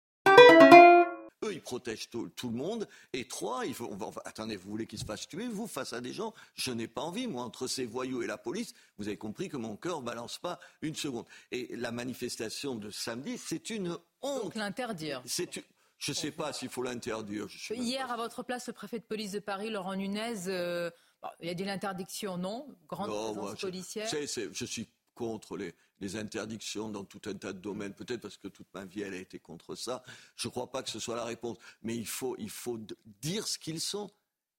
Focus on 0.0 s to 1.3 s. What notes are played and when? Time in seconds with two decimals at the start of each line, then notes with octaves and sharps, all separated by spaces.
0.26 G4
0.37 B4
0.49 E4
0.60 C#4
0.72 F4